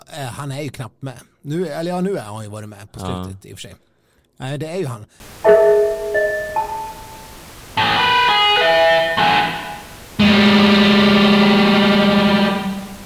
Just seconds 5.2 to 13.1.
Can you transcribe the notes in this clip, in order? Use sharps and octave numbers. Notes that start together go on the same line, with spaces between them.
G#4 A#4 D#5 E5 A5
D#5
A5
A2 E3
A#4 B4
G#4
B4 E5
D3 E3
G3 G#3